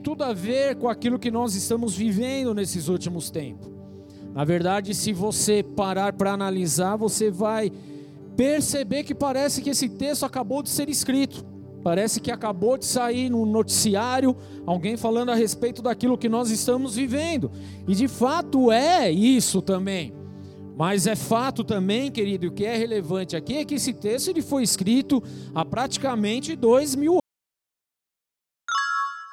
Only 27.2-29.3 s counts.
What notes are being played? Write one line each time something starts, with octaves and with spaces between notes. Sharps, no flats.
C#6 E6 F6 G#6